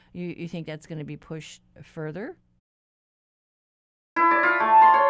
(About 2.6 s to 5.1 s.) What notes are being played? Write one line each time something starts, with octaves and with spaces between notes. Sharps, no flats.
E4
D5
F4
A3
C6
C#5